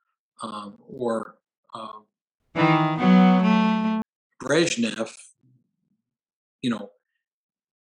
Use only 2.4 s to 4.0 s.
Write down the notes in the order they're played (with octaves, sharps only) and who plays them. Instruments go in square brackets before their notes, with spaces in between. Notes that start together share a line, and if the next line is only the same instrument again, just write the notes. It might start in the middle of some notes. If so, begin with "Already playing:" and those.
[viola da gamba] D#3 [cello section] E3
[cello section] F#3 [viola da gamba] B3
[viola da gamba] A3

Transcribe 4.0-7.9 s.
Brezhnev, you know,